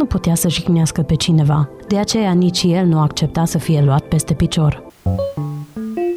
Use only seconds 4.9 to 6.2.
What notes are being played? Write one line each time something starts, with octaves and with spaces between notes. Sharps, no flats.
F#2
C#5
D3
A3
F4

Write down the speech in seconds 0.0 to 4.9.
putea să jignească pe cineva. De aceea nici el nu accepta să fie luat peste picior.